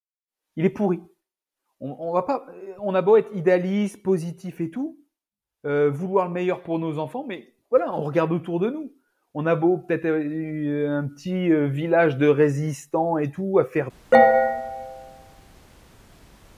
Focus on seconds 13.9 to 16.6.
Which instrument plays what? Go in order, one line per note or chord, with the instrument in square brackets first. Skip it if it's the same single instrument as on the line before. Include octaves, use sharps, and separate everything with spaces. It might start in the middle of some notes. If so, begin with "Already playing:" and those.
[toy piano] C5 E5 G5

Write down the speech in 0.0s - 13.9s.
Il est pourri. On, va pas, on a beau être idéaliste, positif et tout, euh, vouloir le meilleur pour nos enfants, mais voilà, on regarde autour de nous. On a beau peut-être euh, un petit euh, village de résistants et tout à faire